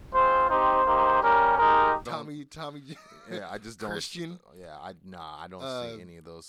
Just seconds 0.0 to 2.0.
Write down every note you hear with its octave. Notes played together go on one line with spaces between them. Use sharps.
G#3 C4 F4 C5
C4 D#4 G4 C5
A#3 D#4 G4
G3 C#4 G4 A#4
G#3 D#4 G4 A#4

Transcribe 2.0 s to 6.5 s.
Tommy, Tommy. Yeah, I just don't. Christian? Yeah, I nah, I don't Uh, see any of those.